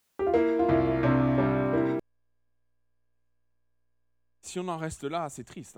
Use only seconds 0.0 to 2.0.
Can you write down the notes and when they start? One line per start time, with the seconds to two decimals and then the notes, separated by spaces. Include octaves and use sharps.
0.19 G4
0.27 F4
0.34 A#3 E4
0.59 F4
0.69 C2 E4
1.03 C3 D4
1.38 G3 D4
1.73 A#3 E4